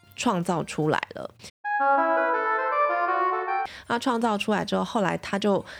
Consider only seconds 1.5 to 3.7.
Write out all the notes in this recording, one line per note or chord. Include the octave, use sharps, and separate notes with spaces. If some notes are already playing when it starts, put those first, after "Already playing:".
G#5
C#4
E4
B4
A4
C5
D5
F4
F#4
A4
G5